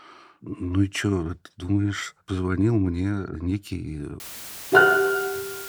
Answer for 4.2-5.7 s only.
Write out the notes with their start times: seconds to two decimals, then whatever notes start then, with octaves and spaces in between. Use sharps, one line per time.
4.72 G4 F#5 F6 F#6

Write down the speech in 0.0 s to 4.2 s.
Ну и что, думаешь, позвонил мне некий